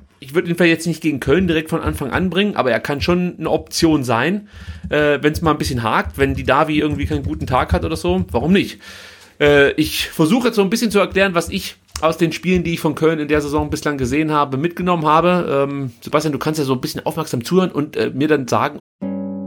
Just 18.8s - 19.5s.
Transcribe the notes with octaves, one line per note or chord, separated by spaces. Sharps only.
G2 G3 C#4